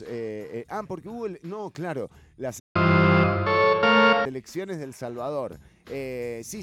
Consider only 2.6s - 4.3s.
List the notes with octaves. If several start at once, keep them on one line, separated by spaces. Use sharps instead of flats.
G2 E3 F4 C5 D#5
A4 C#5
A3 A#4 C#5 F5 F6